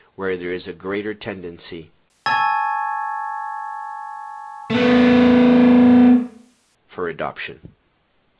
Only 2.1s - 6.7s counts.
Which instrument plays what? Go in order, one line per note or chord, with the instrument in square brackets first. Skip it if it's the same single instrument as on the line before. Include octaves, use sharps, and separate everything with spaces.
[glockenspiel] G#5 A5 C#6 E6 G#6 A6
[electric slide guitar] A3 B3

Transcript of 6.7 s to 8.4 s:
for adoption.